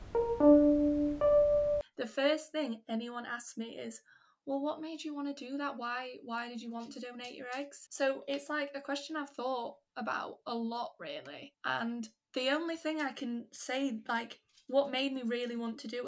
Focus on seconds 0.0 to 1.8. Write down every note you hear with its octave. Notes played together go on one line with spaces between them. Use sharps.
A#4
D4
D5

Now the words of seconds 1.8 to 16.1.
the first thing anyone asks me is, well, what made you want to do that? Why, why did you want to donate your eggs? So it's like a question I've thought about a lot, really. And the only thing I can say, like, what made me really want to do